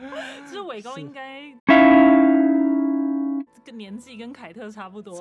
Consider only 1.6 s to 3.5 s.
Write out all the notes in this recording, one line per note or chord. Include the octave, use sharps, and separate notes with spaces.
C#4 D#4 E4 E5 F5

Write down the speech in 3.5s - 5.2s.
跟年纪跟凯特差不多吧？